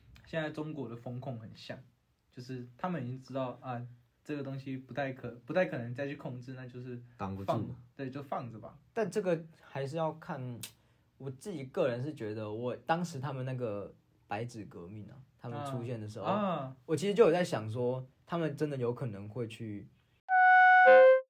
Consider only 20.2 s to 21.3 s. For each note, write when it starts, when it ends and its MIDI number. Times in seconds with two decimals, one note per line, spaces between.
20.32 21.03 78
20.87 21.14 72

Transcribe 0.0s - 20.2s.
现在中国的风控很像，就是他们已经知道啊，这个东西不太可不太可能再去控制，那就是挡不住嘛，对，就放着吧。但这个还是要看我自己个人是觉得，我当时他们那个白纸革命啊，他们出现的时候，啊，我其实就有在想说，他们真的有可能会去